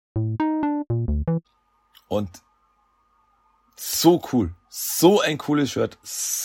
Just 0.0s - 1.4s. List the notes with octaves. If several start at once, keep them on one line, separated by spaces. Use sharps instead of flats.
A2
D#4
D4
A#2
D2
E3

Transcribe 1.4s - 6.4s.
Und so cool. So ein cooles Shirt.